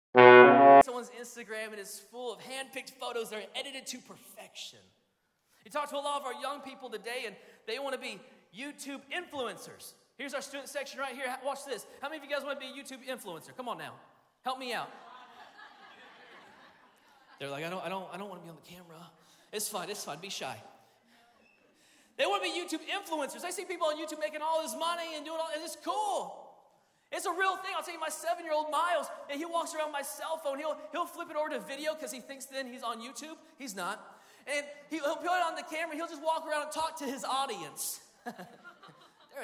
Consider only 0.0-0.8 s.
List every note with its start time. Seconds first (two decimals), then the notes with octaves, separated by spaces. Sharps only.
0.16 B2
0.44 C#3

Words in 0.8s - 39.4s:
someone's Instagram and it's full of hand picked photos that are edited to perfection. You talk to a lot of our young people today and they want to be YouTube influencers. Here's our student section right here. Watch this. How many of you guys want to be a YouTube influencer? Come on now. Help me out. They're like, I don't, I don't, I don't want to be on the camera. It's fine, it's fine. Be shy. They want to be YouTube influencers. I see people on YouTube making all this money and doing all, and it's cool. It's a real thing. I'll tell you, my seven year old Miles, and he walks around my cell phone. He'll, he'll flip it over to video because he thinks then he's on YouTube. He's not. And he'll put it on the camera. He'll just walk around and talk to his audience. there